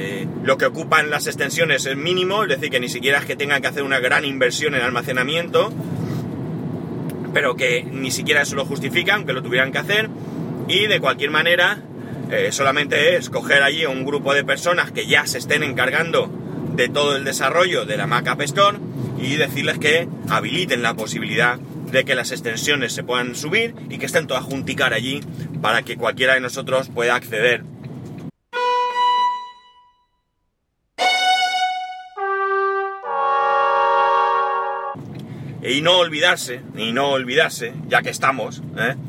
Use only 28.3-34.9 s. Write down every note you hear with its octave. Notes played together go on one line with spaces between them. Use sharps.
B4
B5
F#5
G4
G3 G4 A#4 C#5 G#5 A#5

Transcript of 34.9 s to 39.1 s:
Y no olvidarse, y no olvidarse, ya que estamos, ¿eh?